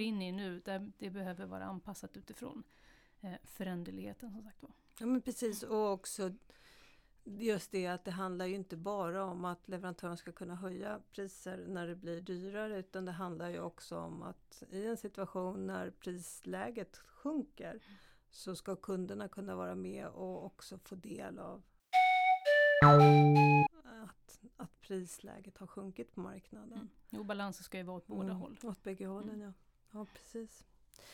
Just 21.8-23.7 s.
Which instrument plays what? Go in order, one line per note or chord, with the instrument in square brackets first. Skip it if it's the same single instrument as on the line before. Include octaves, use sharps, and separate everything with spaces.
[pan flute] F#5
D5
[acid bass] D3 [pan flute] E6
[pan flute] G5
G#5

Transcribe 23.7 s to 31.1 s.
att, att prisläget har sjunkit på marknaden. Mm. Jo, balansen ska ju vara åt båda mm, håll. Åt bägge hållen, mm. ja. Ja, precis.